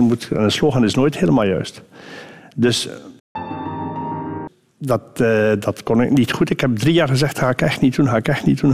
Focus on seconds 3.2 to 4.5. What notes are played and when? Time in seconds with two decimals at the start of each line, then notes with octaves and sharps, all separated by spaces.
3.35 F2 A5
3.51 D#3
3.66 D#3 A#5
3.81 F2
3.96 F2 A#5
4.11 D#3
4.26 D#3